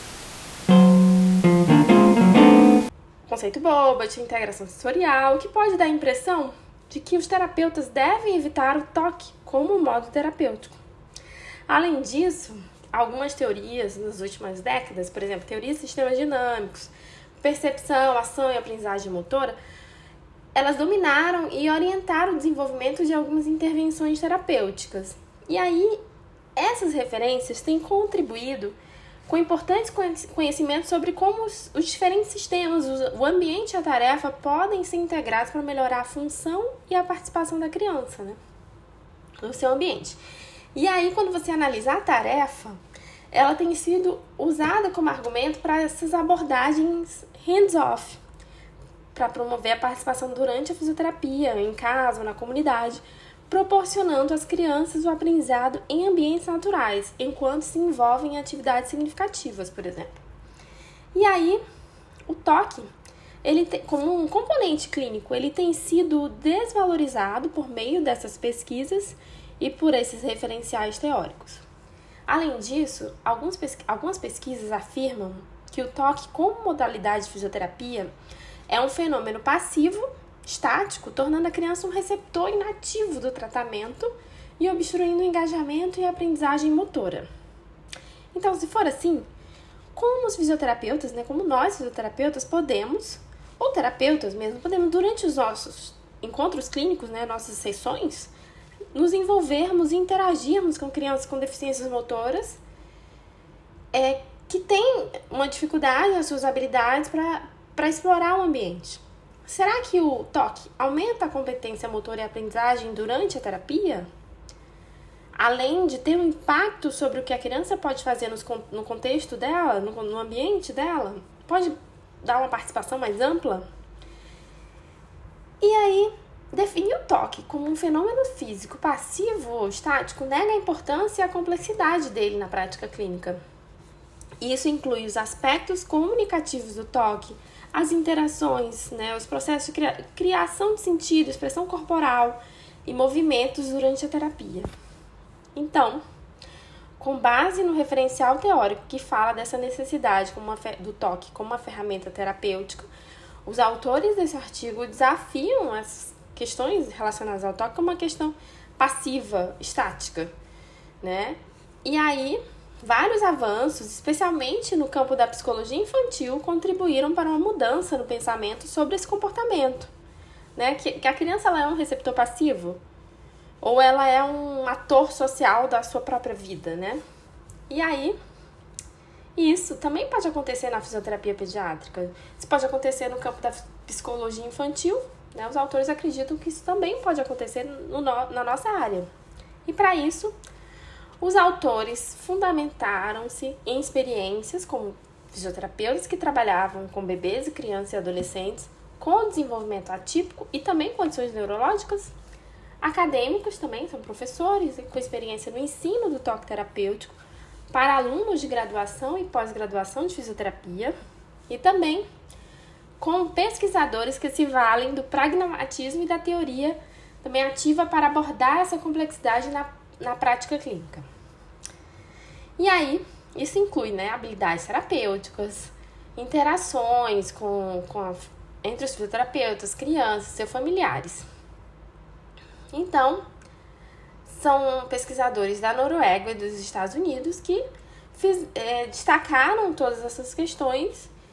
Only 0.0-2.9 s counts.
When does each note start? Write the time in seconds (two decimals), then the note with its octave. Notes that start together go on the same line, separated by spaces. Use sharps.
0.69 F#3 C5
1.44 F3
1.68 D#3 A#3 D4
1.89 G#3 A#3 C4 C#4 F4 C5
2.17 F#3 A#3
2.34 A3 B3 C4 D4 D#4 A4